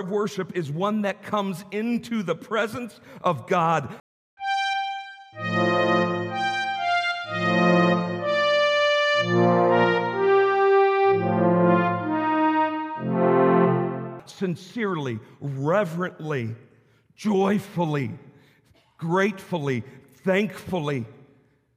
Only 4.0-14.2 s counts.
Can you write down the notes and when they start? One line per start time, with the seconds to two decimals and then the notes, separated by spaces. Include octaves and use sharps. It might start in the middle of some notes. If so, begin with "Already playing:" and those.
4.40 G5
5.35 A2 F3 D#5
6.31 G5
6.78 F5
7.25 A2 F3 D#5
8.21 D5
9.16 A#2 F3
9.64 A#4
10.11 G4
11.07 A2 F3
11.54 F4
12.02 D#4
12.98 C3 F3 A3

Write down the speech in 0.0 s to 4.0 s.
of worship is one that comes into the presence of God